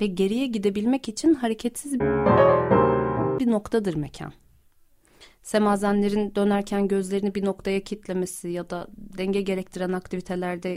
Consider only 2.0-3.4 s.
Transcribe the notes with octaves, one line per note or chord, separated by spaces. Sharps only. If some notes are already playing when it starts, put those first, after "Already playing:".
Already playing: D2 C#3
E2 B2 F#3 C5 D5
C#5 D#5
C5 D5
D2 C3 D#3 F#3 A#4 C5
C3 D#3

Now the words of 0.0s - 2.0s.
ve geriye gidebilmek için hareketsiz